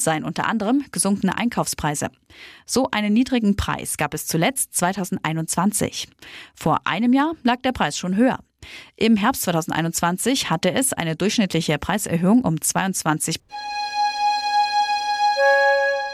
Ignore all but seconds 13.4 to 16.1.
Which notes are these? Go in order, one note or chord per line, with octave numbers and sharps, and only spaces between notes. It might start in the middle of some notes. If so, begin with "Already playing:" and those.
G#5
C#5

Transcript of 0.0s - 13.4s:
seien unter anderem gesunkene Einkaufspreise. So einen niedrigen Preis gab es zuletzt 2021. Vor einem Jahr lag der Preis schon höher. Im Herbst 2021 hatte es eine durchschnittliche Preiserhöhung um 22